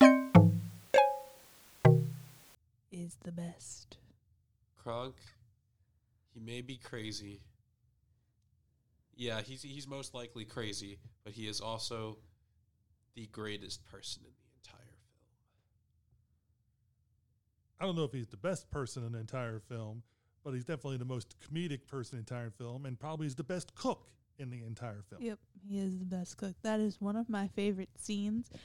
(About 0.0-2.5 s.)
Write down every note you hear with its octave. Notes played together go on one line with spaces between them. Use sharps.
C4 D5 D#5 C6 G6 C#7
G#2 E3 F3
C5 C#5 G#5
B2 D#3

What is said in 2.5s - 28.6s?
is the best. Kronk, he may be crazy. Yeah, he's he's most likely crazy, but he is also the greatest person in the entire film. I don't know if he's the best person in the entire film, but he's definitely the most comedic person in the entire film, and probably is the best cook in the entire film. Yep, he is the best cook. That is one of my favorite scenes